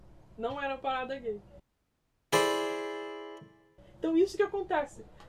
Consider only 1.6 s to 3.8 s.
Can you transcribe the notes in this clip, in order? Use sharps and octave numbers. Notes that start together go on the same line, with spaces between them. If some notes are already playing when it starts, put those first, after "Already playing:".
E4 G#4 C5 D5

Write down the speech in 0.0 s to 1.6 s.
Não era parada gay.